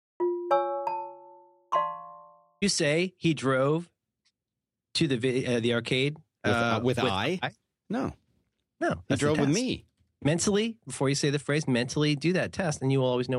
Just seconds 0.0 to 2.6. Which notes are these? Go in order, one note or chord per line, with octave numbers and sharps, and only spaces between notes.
F4
C#5 G#5 C#6 E6
A5
D5 F5 A5 C6 C#6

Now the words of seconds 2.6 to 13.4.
you say he drove to the uh, the arcade With, uh, with I? No. No, He drove with me. mentally before you say the phrase mentally do that test and you will always know